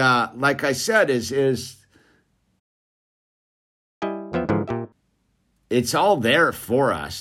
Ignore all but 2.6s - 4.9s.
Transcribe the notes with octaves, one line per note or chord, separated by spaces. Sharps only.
G3 E4 D#5 G#5
E2 F3 B3 E5 G5
G#2 D3 E3 F3
A#2 G4 E5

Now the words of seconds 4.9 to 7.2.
it's all there for us,